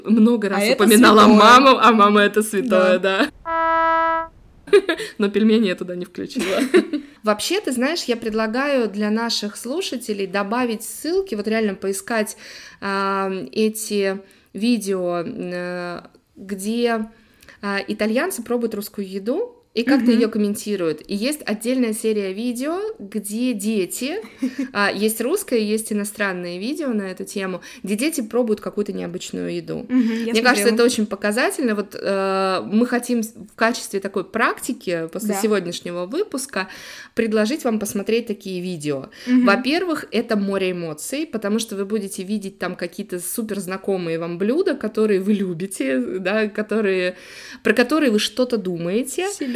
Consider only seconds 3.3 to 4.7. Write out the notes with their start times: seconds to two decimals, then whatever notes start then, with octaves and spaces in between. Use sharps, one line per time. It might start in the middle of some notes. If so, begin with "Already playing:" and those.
3.47 E4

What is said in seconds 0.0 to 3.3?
Много раз а упоминала маму, а мама это святое, да.